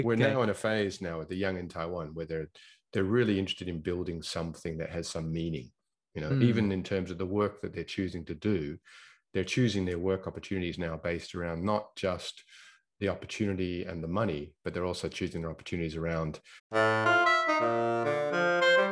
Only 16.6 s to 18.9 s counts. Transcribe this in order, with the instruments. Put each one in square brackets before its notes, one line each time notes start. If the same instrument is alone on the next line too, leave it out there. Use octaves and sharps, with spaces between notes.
[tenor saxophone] A2
F4
E5
D#4
A#2
D3
F3
C5
G3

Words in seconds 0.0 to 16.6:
we're now in a phase now with the young in Taiwan where they're they're really interested in building something that has some meaning you know mm. even in terms of the work that they're choosing to do they're choosing their work opportunities now based around not just the opportunity and the money but they're also choosing their opportunities around